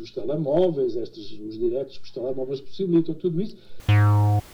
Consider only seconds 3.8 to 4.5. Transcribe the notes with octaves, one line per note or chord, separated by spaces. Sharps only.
G#2